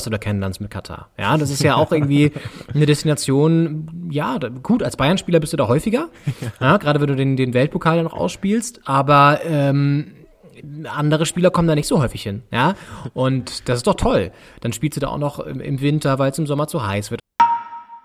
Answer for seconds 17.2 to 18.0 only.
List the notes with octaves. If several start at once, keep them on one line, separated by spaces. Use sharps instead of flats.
A#5